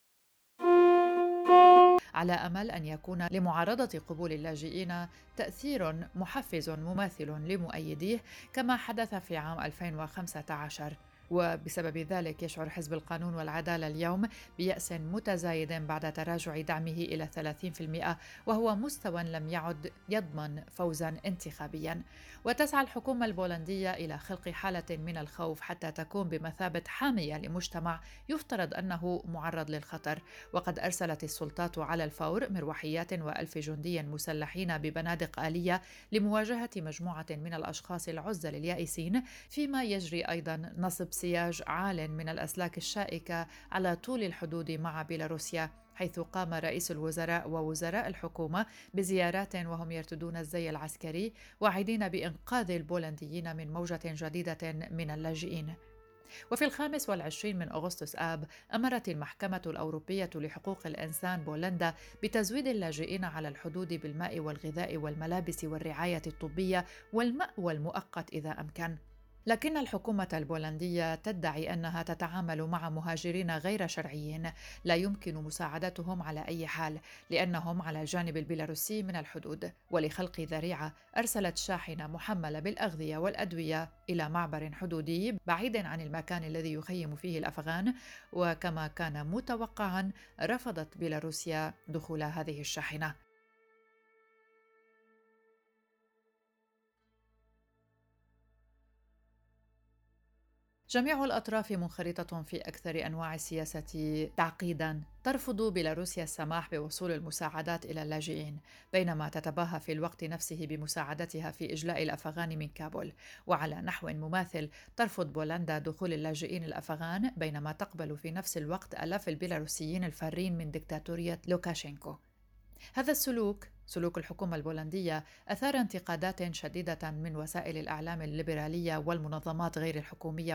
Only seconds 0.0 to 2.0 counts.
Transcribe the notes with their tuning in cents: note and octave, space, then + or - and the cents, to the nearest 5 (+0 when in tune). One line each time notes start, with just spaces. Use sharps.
F4 +10
F4 +45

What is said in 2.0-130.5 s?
على أمل أن يكون لمعارضة قبول اللاجئين تأثير محفز مماثل لمؤيديه كما حدث في عام 2015 وبسبب ذلك يشعر حزب القانون والعدالة اليوم بيأس متزايد بعد تراجع دعمه إلى 30% وهو مستوى لم يعد يضمن فوزا انتخابيا. وتسعى الحكومة البولندية إلى خلق حالة من الخوف حتى تكون بمثابة حامية لمجتمع يفترض أنه معرض للخطر. وقد أرسلت السلطات على الفور مروحيات وألف جندي مسلحين ببنادق آلية لمواجهة مجموعة من الأشخاص العزل اليائسين فيما يجري أيضا نصب سياج عال من الأسلاك الشائكة على طول الحدود مع بيلاروسيا حيث قام رئيس الوزراء ووزراء الحكومة بزيارات وهم يرتدون الزي العسكري واعدين بإنقاذ البولنديين من موجة جديدة من اللاجئين. وفي الخامس والعشرين من أغسطس آب أمرت المحكمة الأوروبية لحقوق الإنسان بولندا بتزويد اللاجئين على الحدود بالماء والغذاء والملابس والرعاية الطبية والمأوى المؤقت إذا أمكن. لكن الحكومة البولندية تدعي أنها تتعامل مع مهاجرين غير شرعيين لا يمكن مساعدتهم على أي حال لأنهم على الجانب البيلاروسي من الحدود. ولخلق ذريعة أرسلت شاحنة محملة بالأغذية والأدوية إلى معبر حدودي بعيد عن المكان الذي يخيم فيه الأفغان. وكما كان متوقعا رفضت بيلاروسيا دخول هذه الشاحنة. جميع الأطراف منخرطة في أكثر أنواع السياسة تعقيدا. ترفض بيلاروسيا السماح بوصول المساعدات إلى اللاجئين بينما تتباهى في الوقت نفسه بمساعدتها في إجلاء الأفغان من كابول. وعلى نحو مماثل ترفض بولندا دخول اللاجئين الأفغان بينما تقبل في نفس الوقت آلاف البيلاروسيين الفارين من دكتاتورية لوكاشينكو. هذا السلوك سلوك الحكومة البولندية أثار انتقادات شديدة من وسائل الإعلام الليبرالية والمنظمات غير الحكومية